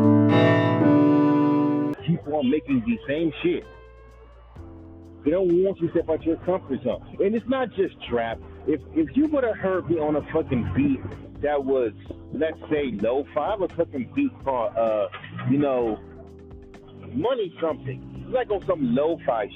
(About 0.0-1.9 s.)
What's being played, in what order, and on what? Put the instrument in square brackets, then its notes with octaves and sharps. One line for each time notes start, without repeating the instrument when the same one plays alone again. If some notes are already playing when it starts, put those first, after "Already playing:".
Already playing: [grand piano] A2 A3 D4
[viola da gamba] B2 E3
[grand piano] B2 B3 D4 [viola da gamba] D3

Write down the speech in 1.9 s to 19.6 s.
to keep on making the same shit. They don't want you to step out your comfort zone. And it's not just trap. If if you would have heard me on a fucking beat that was, let's say, lo-fi, I have a fucking beat called, uh, you know, money something. Like on some lo-fi